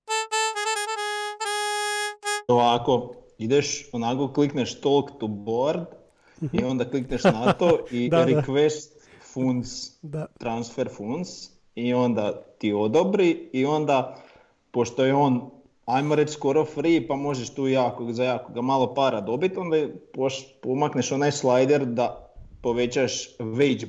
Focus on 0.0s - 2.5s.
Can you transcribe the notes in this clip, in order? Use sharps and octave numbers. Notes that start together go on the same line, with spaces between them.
A4
A4
G#4
A4
G#4
A4
G#4
A4
G#4
G#4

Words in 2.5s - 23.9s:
ovako, ideš onako klikneš talk to board i onda klikneš na to i Da, da. request funds, Da. transfer funds i onda ti odobri i onda pošto je on ajmo reći skoro free pa možeš tu jako, za jako ga malo para dobiti onda poš- pomakneš onaj slider da povećaš wage